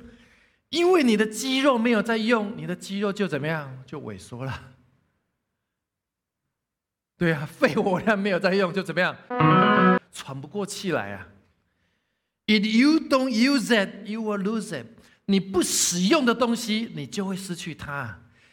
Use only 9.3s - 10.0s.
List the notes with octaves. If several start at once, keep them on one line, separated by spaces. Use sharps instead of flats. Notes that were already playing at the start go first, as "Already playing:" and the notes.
Already playing: B3
D#3
F#3
G#3
F#3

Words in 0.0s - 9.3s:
因为你的肌肉没有在用，你的肌肉就怎么样？就萎缩了。对啊，肺活量没有在用，就怎么样？